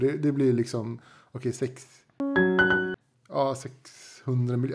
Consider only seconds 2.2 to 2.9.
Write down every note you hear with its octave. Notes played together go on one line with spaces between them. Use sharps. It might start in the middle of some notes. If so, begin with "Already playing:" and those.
Already playing: C#4
F#3 G#6
F#6
F#6